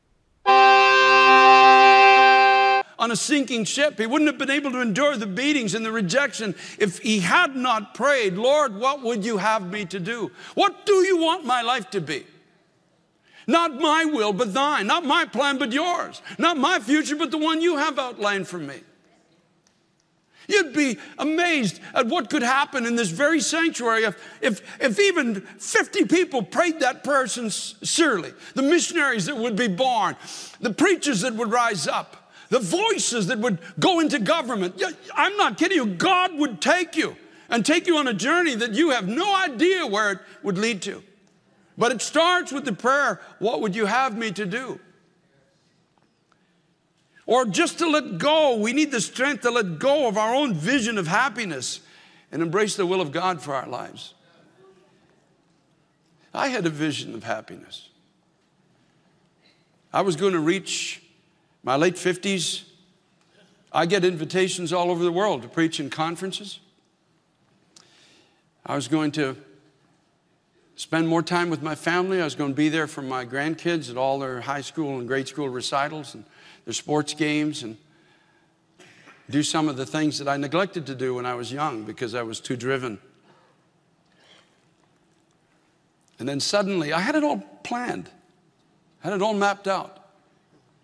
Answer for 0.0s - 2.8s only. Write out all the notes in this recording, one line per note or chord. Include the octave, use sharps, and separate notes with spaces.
G4 C5 G5